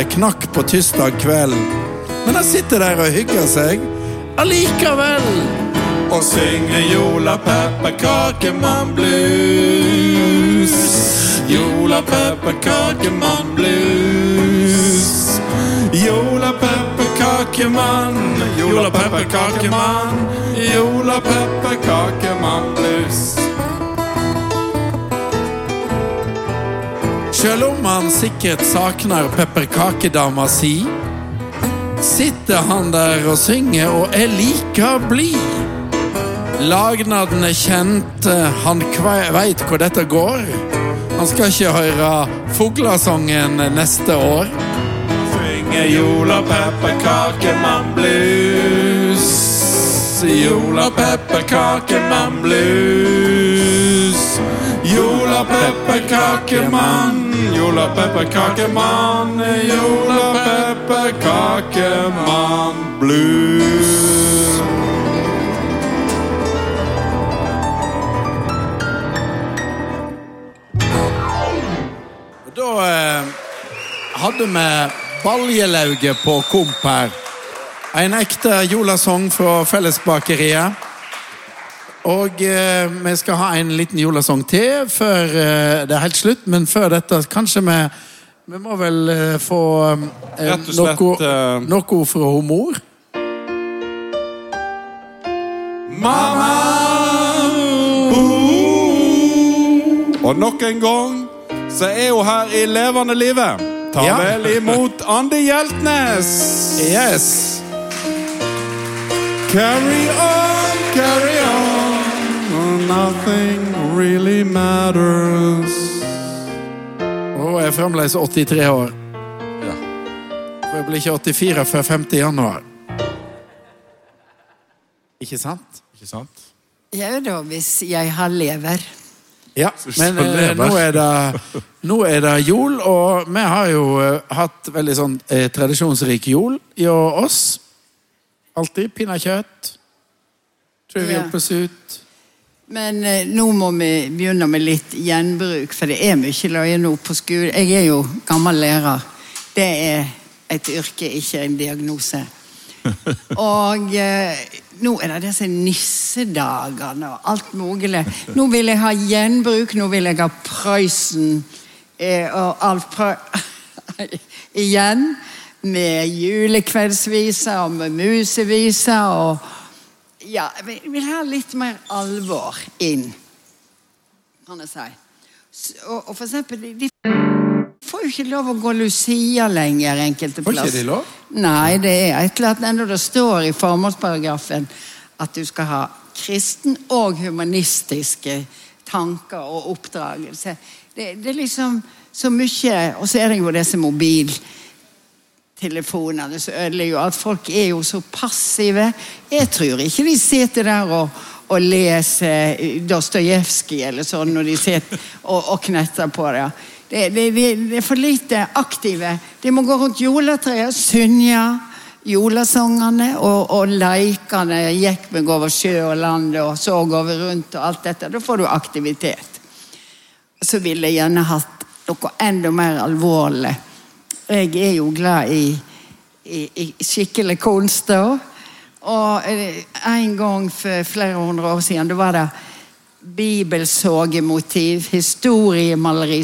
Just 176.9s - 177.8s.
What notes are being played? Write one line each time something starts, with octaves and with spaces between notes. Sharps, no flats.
D3 G3 A3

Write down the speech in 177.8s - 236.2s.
får jo ikke lov å gå Lucia lenger enkelte Får ikke de lov? Nei, det er et eller annet ennå det står i formålsparagrafen at du skal ha kristen og humanistiske tanker og oppdragelse. Det, det er liksom så mye Og så er det jo disse mobiltelefonene som ødelegger at folk er jo så passive. Jeg tror ikke de sitter der og, og leser Dostojevskij eller sånn når de sitter og, og knetter på det. Det, det, det, er for lite aktive. De må gå rundt juletreet, synge julesangene og, og leikene. Gikk meg over sjø og land og så over rundt og alt dette. Da får du aktivitet. Så ville jeg gjerne hatt noe enda mer alvorlig. Jeg er jo glad i, i, i skikkelig kunst. da. Og eh, en gang for flere hundre år siden, da var det bibelsågemotiv, historiemaleri,